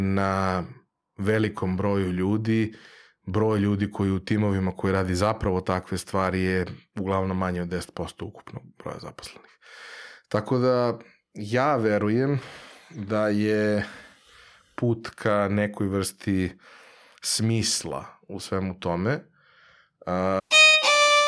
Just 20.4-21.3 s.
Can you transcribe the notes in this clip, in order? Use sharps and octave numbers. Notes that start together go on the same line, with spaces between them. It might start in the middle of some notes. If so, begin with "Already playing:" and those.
D#5
D5